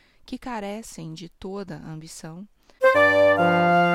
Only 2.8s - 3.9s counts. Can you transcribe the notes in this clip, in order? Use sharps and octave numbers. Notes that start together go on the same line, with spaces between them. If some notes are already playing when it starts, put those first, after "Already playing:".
C5
G2 D5
F3 F5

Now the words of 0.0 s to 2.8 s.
que carecem de toda ambição,